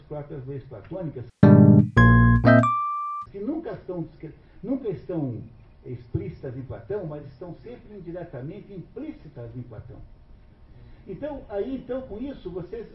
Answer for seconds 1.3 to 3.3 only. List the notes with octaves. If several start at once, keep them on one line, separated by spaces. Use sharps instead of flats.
G#2 B2 D#3 G3 G#3 D4
A#1 A#2 A#3 C6 G#6
A#2 A#3 C4 D#5 E5 G6
D6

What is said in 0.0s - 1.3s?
próprias leis platônicas,